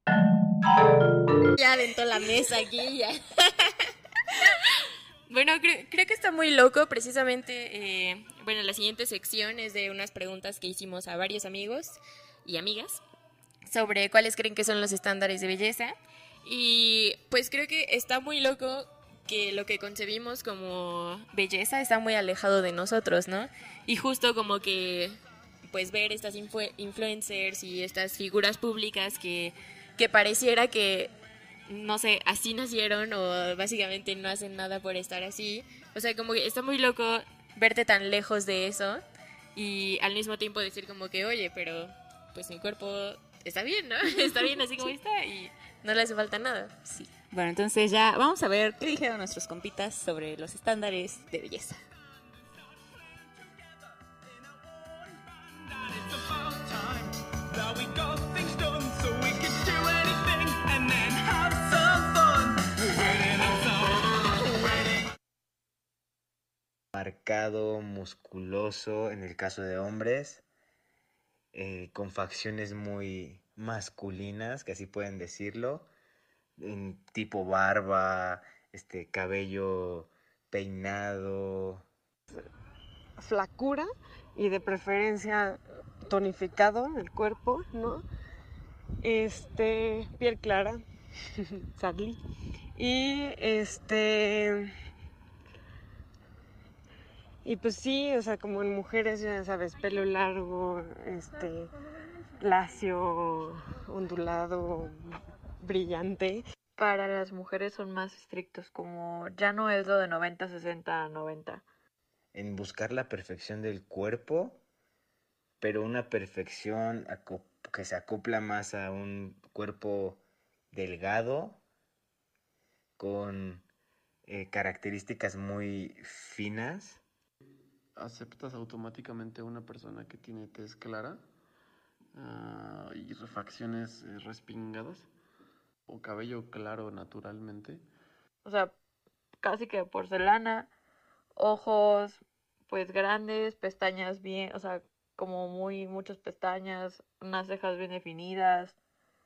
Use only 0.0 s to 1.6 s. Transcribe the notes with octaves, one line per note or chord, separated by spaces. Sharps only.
D3 D#3 F3 F#3 G#3 A3
F#5 G5 A#5 B5 E6 G#6
C3 D#3 G#4 A4 D5 G#5
F4
G2 D4 A4 A#4 E6
F4 C5